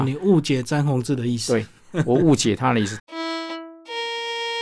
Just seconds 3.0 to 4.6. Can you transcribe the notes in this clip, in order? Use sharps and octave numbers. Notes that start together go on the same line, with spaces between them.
E4
A#4